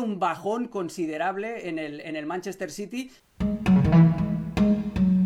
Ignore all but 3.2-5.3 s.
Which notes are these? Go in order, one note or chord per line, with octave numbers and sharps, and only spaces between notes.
G#3
F#3
C#3
D#3
E3
G#3
G#3
F#3